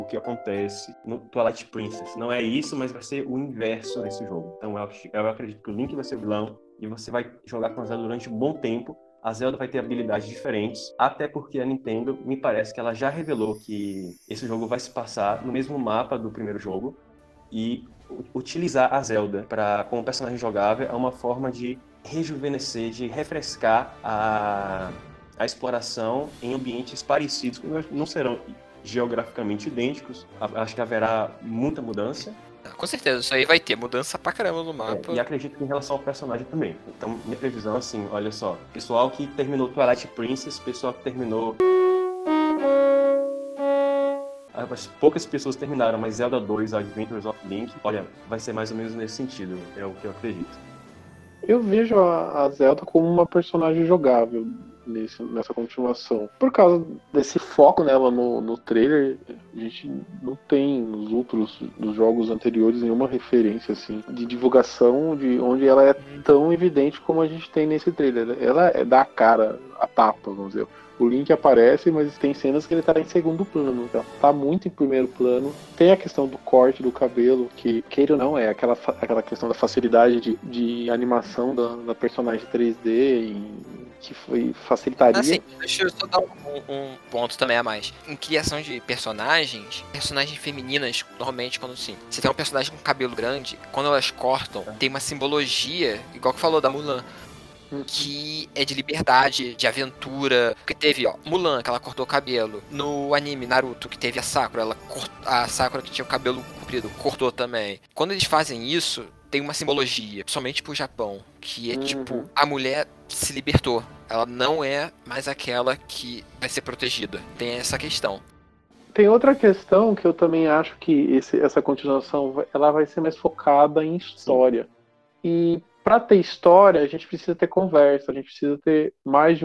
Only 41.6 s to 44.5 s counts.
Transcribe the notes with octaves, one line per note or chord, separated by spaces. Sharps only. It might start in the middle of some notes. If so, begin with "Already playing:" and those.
Already playing: F#4
D#4
C#4
C#4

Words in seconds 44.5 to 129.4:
As poucas pessoas terminaram, mas Zelda 2, Adventures of Link, olha, vai ser mais ou menos nesse sentido. É o que eu acredito. Eu vejo a Zelda como uma personagem jogável nesse, nessa continuação. Por causa desse foco nela no, no trailer, a gente não tem nos outros nos jogos anteriores nenhuma referência assim de divulgação de onde ela é tão evidente como a gente tem nesse trailer. Ela é da cara, a tapa, vamos dizer. O Link aparece, mas tem cenas que ele tá em segundo plano. Então, tá muito em primeiro plano. Tem a questão do corte do cabelo, que, queira ou não, é aquela, aquela questão da facilidade de, de animação da, da personagem 3D e que foi facilitaria. Assim, deixa eu só dar um, um, ponto também a mais. Em criação de personagens, personagens femininas, normalmente, quando sim, você tem um personagem com cabelo grande, quando elas cortam, tem uma simbologia, igual que falou da Mulan que é de liberdade, de aventura. Porque teve, ó, Mulan, que ela cortou o cabelo. No anime Naruto, que teve a Sakura, ela cort... a Sakura que tinha o cabelo comprido, cortou também. Quando eles fazem isso, tem uma simbologia, principalmente pro Japão, que é tipo, uhum. tipo, a mulher se libertou. Ela não é mais aquela que vai ser protegida. Tem essa questão. Tem outra questão que eu também acho que esse, essa continuação ela vai ser mais focada em história. E para ter história, a gente precisa ter conversa, a gente precisa ter mais de